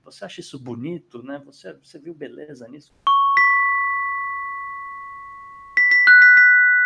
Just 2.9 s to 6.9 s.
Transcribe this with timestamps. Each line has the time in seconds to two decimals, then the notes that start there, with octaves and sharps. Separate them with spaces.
3.07 C#6
3.37 B6
5.77 B6
5.91 B6
6.07 F#6
6.22 B6
6.37 B6